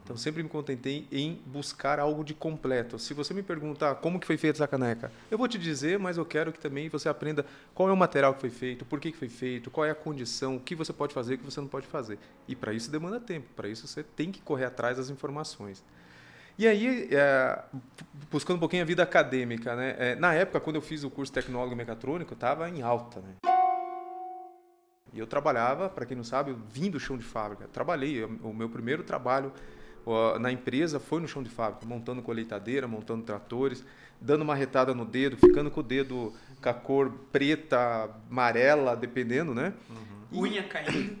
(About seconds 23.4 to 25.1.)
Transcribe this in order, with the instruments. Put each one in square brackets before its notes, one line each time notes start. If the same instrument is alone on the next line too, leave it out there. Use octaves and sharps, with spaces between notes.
[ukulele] F4 F#4 F5 F#5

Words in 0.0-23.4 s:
Então sempre me contentei em buscar algo de completo. Se você me perguntar como que foi feita essa caneca, eu vou te dizer, mas eu quero que também você aprenda qual é o material que foi feito, por que, que foi feito, qual é a condição, o que você pode fazer, o que você não pode fazer. E para isso demanda tempo. Para isso você tem que correr atrás das informações. E aí, é, buscando um pouquinho a vida acadêmica, né? É, na época, quando eu fiz o curso tecnólogo mecatrônico, estava em alta, né?